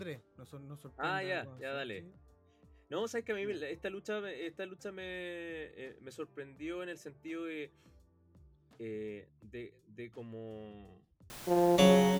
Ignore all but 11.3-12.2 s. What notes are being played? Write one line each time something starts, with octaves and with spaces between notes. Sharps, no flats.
F3
C#3 F#3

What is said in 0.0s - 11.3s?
André, nos, sor- nos sorprende. Ah, ya, ya, dale. sí. No, sabes que a mí esta lucha, me- esta lucha me, eh, me sorprendió en el sentido de, eh, de, de como...